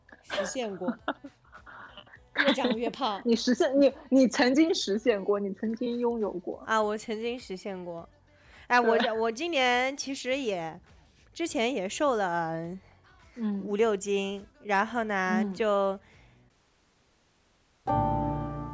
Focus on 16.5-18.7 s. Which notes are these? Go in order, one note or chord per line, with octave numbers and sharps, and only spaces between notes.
A#1 A2 D3 D4 G5